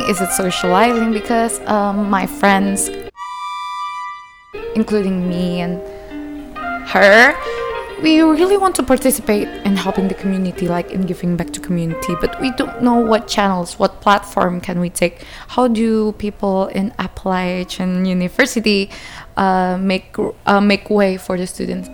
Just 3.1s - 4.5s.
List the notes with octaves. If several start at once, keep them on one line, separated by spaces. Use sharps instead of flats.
B5 D6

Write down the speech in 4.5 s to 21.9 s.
including me and her, we really want to participate in helping the community, like in giving back to community, but we don't know what channels, what platform can we take. How do people in Appalachian University uh, make uh, make way for the students?